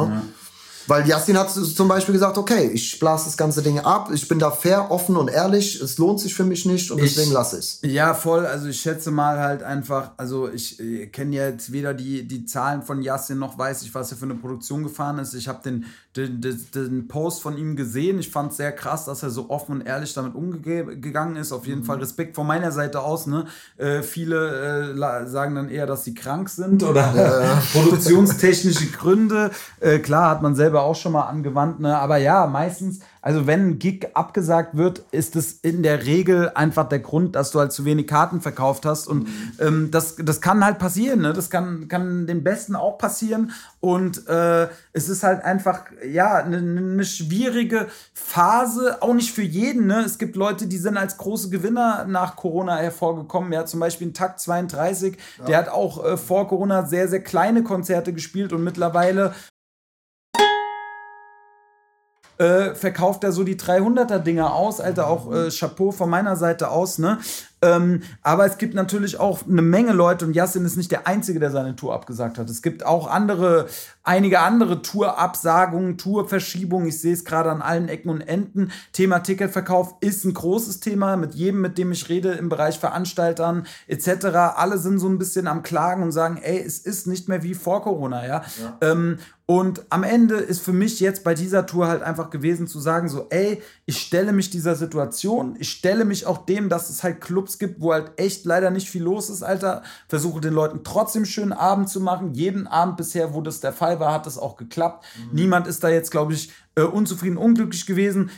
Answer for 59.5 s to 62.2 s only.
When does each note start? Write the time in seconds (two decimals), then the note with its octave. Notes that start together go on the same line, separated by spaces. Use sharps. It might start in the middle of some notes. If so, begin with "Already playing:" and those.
60.34 G#4 A#5